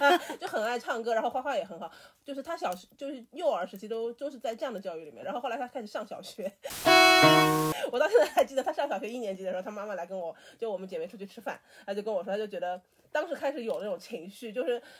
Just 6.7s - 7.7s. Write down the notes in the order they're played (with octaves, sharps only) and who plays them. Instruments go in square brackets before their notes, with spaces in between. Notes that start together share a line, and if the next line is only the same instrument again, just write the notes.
[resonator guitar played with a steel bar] E4 [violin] F#4
[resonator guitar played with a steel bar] D#3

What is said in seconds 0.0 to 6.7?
就很爱唱歌，然后画画也很好。就是他小时就是幼儿时期都都是在这样的教育里面，然后后来他开始上小学，